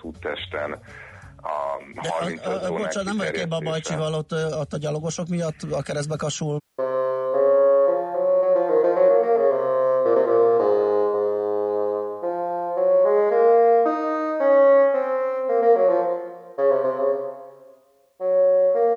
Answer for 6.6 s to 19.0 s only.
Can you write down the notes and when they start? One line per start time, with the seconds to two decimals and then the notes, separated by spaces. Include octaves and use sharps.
6.78 C3
7.33 C#3
7.87 F3
8.15 F#3
8.42 F#3
8.55 F3
8.69 D#3
8.83 F3
8.96 F#3
9.10 A#3
9.23 A#3
9.37 C#3
9.51 C3
10.05 A#2
10.16 C3
10.26 A#2
10.59 G#2
11.14 G#2
12.22 F3
12.77 F#3
13.04 G#3
13.31 A#3
13.85 D#4
14.40 C#4
14.94 C4
15.49 A#3
15.62 A#3
15.76 F#3
15.89 F3
16.58 C#3
16.71 C3
16.84 C3
16.98 C#3
18.20 F#3
18.75 A#3